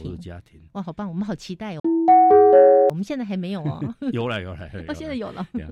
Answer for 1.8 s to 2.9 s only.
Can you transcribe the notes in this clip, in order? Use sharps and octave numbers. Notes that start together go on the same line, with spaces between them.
E4
F#5
G#4
C#5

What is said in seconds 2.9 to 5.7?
我们现在还没有哦。有了，有了，哦，现在有了。